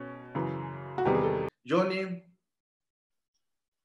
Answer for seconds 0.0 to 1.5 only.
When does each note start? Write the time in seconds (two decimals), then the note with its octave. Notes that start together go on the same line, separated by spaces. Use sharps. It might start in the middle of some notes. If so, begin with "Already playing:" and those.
Already playing: B2 C#4 C#5
0.35 F#2 C#3 E3
0.98 F#4
1.05 E2 C3 D#3 G3 B3 G4
1.15 G#4
1.23 A4